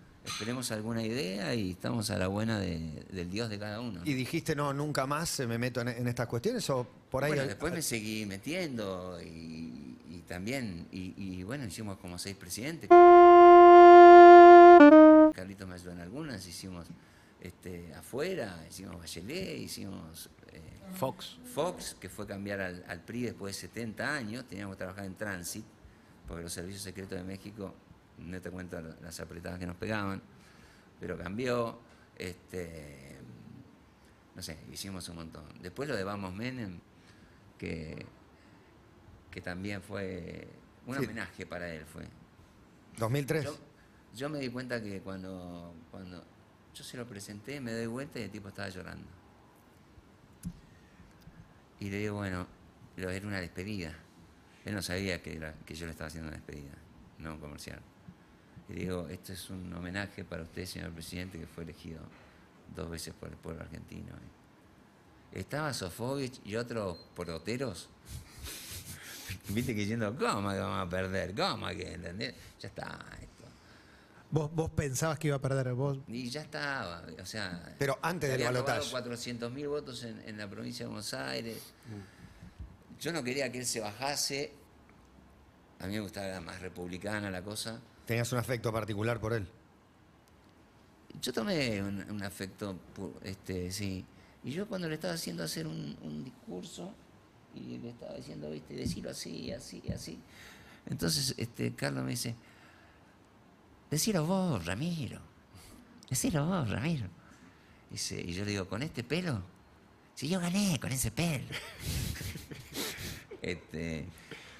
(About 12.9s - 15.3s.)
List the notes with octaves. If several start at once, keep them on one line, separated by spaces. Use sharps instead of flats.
F4
D4
D#4